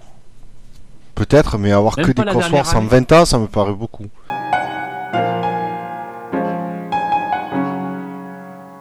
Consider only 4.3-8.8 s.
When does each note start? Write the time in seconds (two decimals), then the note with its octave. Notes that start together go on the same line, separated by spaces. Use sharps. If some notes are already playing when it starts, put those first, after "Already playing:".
Already playing: C3 G#5
4.53 F#5
5.13 A#2 F3 A#3 F5
5.43 G#5
6.32 F3 G#3 C#4
6.92 G#5
7.12 G#5
7.32 F#5
7.52 C#3 F#3 C#4